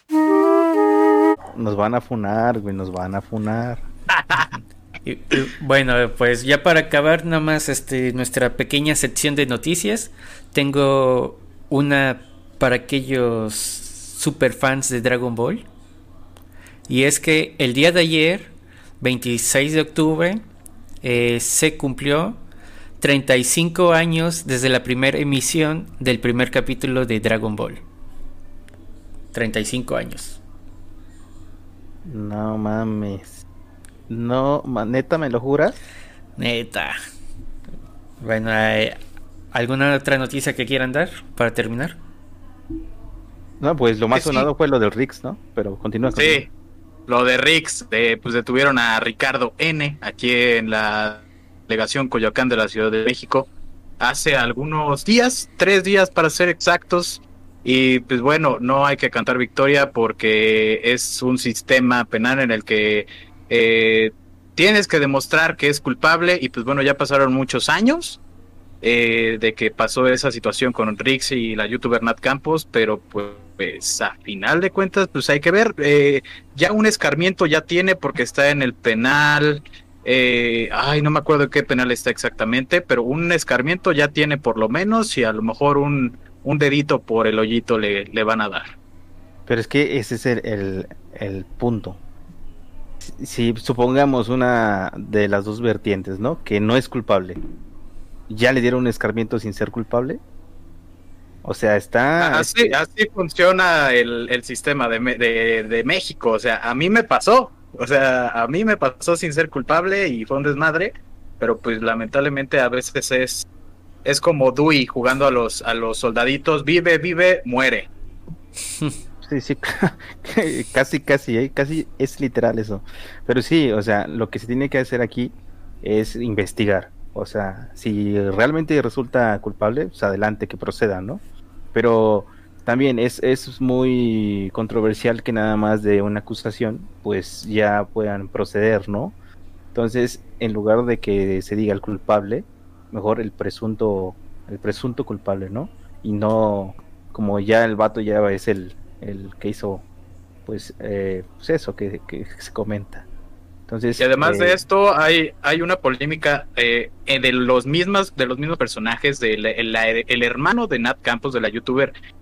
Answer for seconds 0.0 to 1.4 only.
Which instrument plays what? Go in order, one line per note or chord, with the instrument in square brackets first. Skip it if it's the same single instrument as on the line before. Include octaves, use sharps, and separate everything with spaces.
[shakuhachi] D#4
[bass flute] G4
[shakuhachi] E4
[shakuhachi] D#4 [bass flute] G#4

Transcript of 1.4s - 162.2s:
nos van a funar, güey, nos van a funar. Y- y, bueno, pues ya para acabar nada más este nuestra pequeña sección de noticias, tengo una para aquellos super fans de Dragon Ball. Y es que el día de ayer, 26 de octubre, eh, se cumplió 35 años desde la primera emisión del primer capítulo de Dragon Ball. 35 años. No mames. No, neta, ¿me lo juras? Neta. Bueno, eh, ¿alguna otra noticia que quieran dar para terminar? No, pues lo más sí. sonado fue lo del Rix, ¿no? Pero continúa con Sí, lo de Rix, de, pues detuvieron a Ricardo N. aquí en la delegación Coyoacán de la Ciudad de México hace algunos días, tres días para ser exactos. Y pues bueno, no hay que cantar victoria porque es un sistema penal en el que eh, tienes que demostrar que es culpable y pues bueno, ya pasaron muchos años eh, de que pasó esa situación con Rix y la youtuber Nat Campos, pero pues a final de cuentas pues hay que ver, eh, ya un escarmiento ya tiene porque está en el penal, eh, ay no me acuerdo qué penal está exactamente, pero un escarmiento ya tiene por lo menos y a lo mejor un, un dedito por el hoyito le, le van a dar. Pero es que ese es el, el- el punto. Si supongamos una de las dos vertientes, ¿no? Que no es culpable. ¿Ya le dieron un escarmiento sin ser culpable? O sea, está... Así, así funciona el, el sistema de, de, de México. O sea, a mí me pasó. O sea, a mí me pasó sin ser culpable y fue un desmadre. Pero pues lamentablemente a veces es, es como Dewey jugando a los, a los soldaditos. Vive, vive, muere. Sí, sí, casi, casi, ¿eh? casi es literal eso. Pero sí, o sea, lo que se tiene que hacer aquí es investigar. O sea, si realmente resulta culpable, pues adelante, que proceda, ¿no? Pero también es, es muy controversial que nada más de una acusación, pues ya puedan proceder, ¿no? Entonces, en lugar de que se diga el culpable, mejor el presunto, el presunto culpable, ¿no? Y no como ya el vato ya es el, el que hizo, pues, eh, pues eso que, que se comenta. Entonces, Y además eh, de esto, hay, hay una polémica eh, eh, de los mismos, de los mismos personajes, del el, el hermano de Nat Campos, de la youtuber,